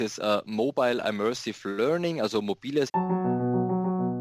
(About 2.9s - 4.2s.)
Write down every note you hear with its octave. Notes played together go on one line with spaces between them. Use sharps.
F#3 A5
F#3
B2
B2
F#3
F#3
F#3
B2